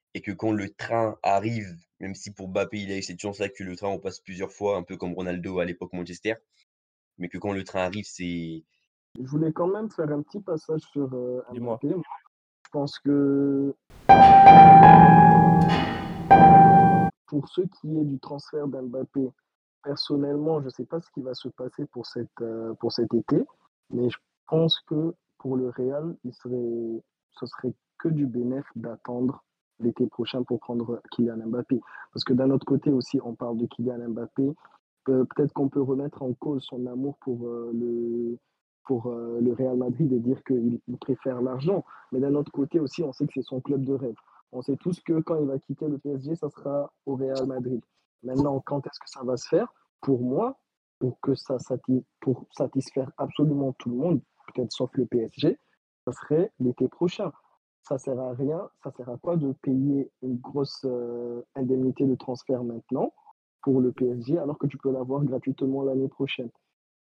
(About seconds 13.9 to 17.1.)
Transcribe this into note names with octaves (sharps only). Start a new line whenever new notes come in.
G5
G5
G#5
G5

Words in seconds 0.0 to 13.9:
et que quand le train arrive, même si pour Mbappé il a eu cette chance-là que le train on passe plusieurs fois, un peu comme Ronaldo à l'époque Manchester, mais que quand le train arrive, c'est. Je voulais quand même faire un petit passage sur euh, Mbappé. Je pense que